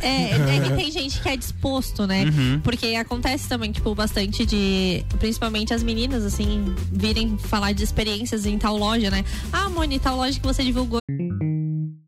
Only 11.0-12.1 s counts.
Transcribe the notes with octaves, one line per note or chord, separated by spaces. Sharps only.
C#3
F3
G2
D#3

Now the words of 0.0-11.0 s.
É, é que tem gente que é disposto, né? Uhum. Porque acontece também, tipo, bastante de. Principalmente as meninas, assim, virem falar de experiências em tal loja, né? Ah, Moni, tal loja que você divulgou,